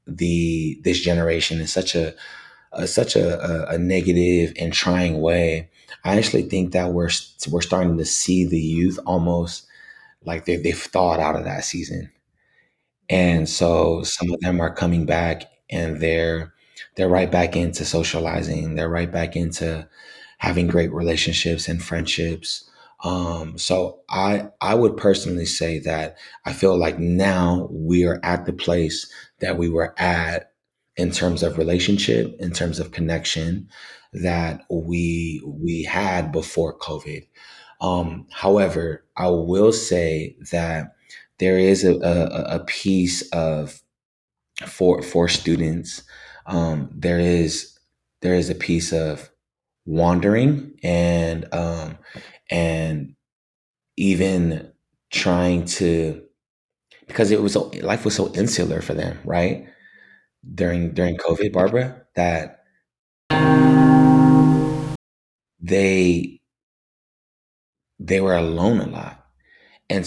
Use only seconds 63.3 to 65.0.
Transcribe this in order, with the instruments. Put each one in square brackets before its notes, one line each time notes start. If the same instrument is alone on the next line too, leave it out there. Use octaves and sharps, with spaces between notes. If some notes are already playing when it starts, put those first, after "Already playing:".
[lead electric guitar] C3 D#3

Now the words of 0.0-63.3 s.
the this generation in such a uh, such a, a, a negative and trying way. I actually think that we're we're starting to see the youth almost like they they've thawed out of that season, and so some of them are coming back and they're they're right back into socializing. They're right back into having great relationships and friendships. Um, so I I would personally say that I feel like now we are at the place that we were at in terms of relationship, in terms of connection, that we we had before COVID. Um, however, I will say that there is a, a, a piece of for for students. Um, there is there is a piece of wandering and um, and even trying to because it was so, life was so insular for them, right? During during COVID, Barbara, that